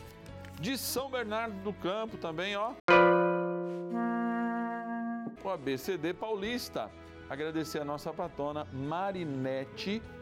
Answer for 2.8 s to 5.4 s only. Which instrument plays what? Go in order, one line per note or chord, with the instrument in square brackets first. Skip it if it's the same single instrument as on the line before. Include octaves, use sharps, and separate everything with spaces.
[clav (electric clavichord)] F3 B4 D5
[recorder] A#3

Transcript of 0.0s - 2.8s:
De São Bernardo do Campo também, ó,